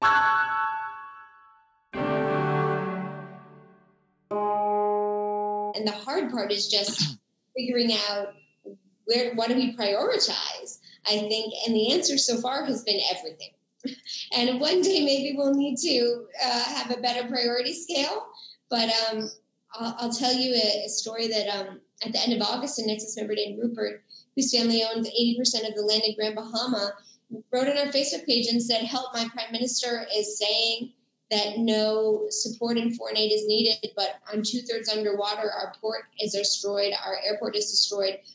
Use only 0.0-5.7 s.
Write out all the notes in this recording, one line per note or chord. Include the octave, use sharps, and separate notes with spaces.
A5 C#6 E6 F#6 G#6
D3 A3 C4 G4 D5
F#3
G#3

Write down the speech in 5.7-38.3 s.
And the hard part is just figuring out where what do we prioritize. I think, and the answer so far has been everything. and one day maybe we'll need to uh, have a better priority scale. But um, I'll, I'll, tell you a, a story that um, at the end of August, a Nexus member named Rupert, whose family owns 80% of the land in Grand Bahama, wrote on our Facebook page and said, "Help! My prime minister is saying." That no support in foreign aid is needed, but I'm two thirds underwater. Our port is destroyed. Our airport is destroyed.